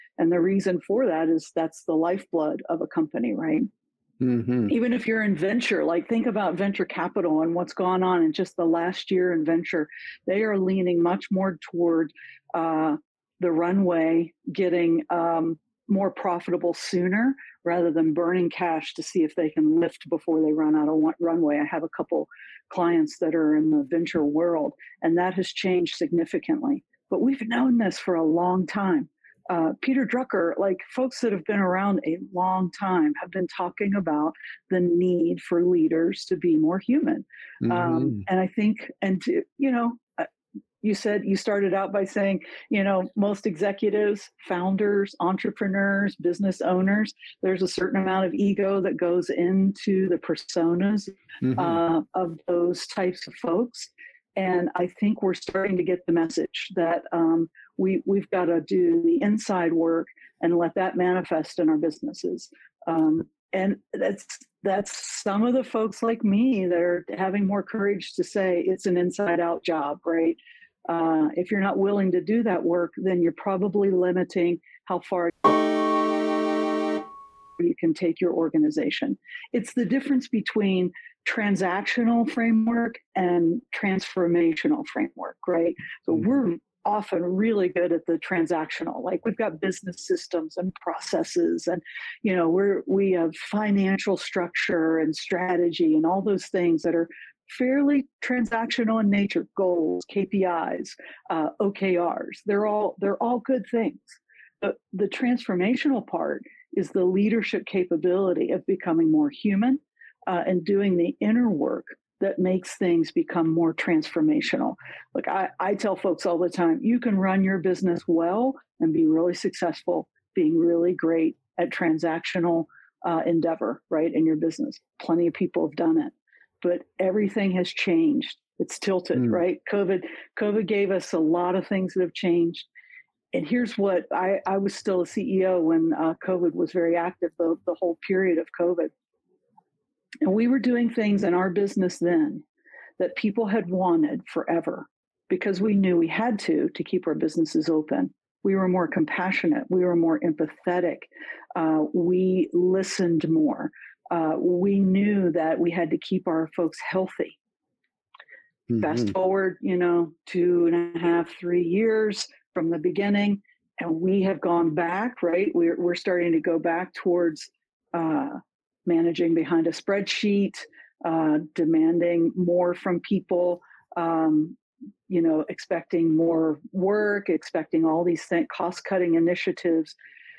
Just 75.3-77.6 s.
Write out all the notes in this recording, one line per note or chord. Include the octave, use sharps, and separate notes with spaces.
A3 D#4 G4 C#6